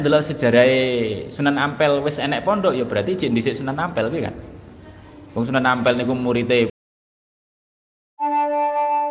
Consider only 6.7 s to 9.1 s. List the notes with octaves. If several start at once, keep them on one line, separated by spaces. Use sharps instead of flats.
D4 D5 A5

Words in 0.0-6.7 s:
ndelok sejarah Sunan Ampel wis enek pondok ya berarti jek dhisik Sunan Ampel kuwi kan. Wong Sunan Ampel niku murite